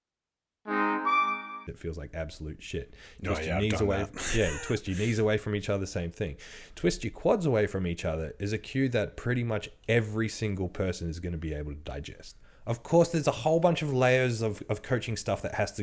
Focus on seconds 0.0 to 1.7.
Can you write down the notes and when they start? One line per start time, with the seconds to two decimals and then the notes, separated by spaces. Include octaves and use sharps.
0.66 G#3 C4 D#4
1.06 D6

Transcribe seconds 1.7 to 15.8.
It feels like absolute shit. You Oh, yeah, your knees away. yeah, you twist your knees away from each other. Same thing. Twist your quads away from each other is a cue that pretty much every single person is going to be able to digest. Of course, there's a whole bunch of layers of, of coaching stuff that has to